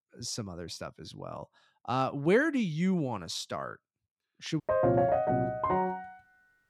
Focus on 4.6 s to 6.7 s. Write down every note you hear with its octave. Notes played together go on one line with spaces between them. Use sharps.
C5 D#5
C2 A#2 F3 C#5 F5
C#5 F5
F5
D#5 F#5
C2 A#2 F#3 D#5 F#5
C6
F#3 F#5 A#5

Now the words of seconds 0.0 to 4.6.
some other stuff as well. Uh, where do you want to start? Should